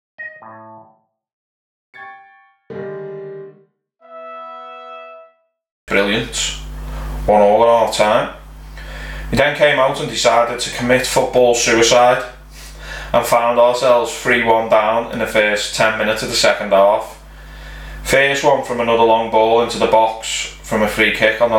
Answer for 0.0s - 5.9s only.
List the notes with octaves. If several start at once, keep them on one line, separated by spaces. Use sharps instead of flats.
D#5
A2
G5 C#6 G#6 A6 C#7
D3 D#3 G3 G#3 A#3
B3 E5